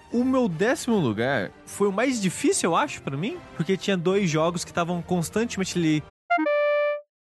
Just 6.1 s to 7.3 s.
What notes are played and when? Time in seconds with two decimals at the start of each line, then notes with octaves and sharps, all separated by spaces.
6.31 F5
6.38 D#4
6.46 D5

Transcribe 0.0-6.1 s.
O meu décimo lugar foi o mais difícil, eu acho, pra mim, porque tinha dois jogos que estavam constantemente ali.